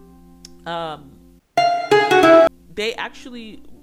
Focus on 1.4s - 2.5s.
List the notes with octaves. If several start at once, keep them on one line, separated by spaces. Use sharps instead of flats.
F5
G#4
F#4
E4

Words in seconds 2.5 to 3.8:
they actually